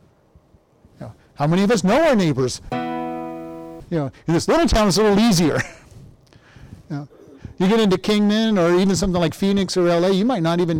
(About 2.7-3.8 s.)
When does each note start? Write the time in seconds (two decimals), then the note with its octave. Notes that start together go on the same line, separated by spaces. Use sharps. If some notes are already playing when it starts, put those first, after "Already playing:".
2.72 E3 B3 E4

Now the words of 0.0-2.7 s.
You know, how many of us know our neighbors?